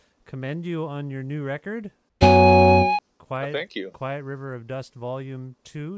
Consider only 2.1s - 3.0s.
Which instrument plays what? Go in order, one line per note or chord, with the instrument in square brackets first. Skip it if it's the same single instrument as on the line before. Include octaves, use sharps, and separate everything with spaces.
[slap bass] F#2 B3 [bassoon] F#3 [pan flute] G#5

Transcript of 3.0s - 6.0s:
Quiet. Oh, thank you. Quiet River of Dust, Volume Two.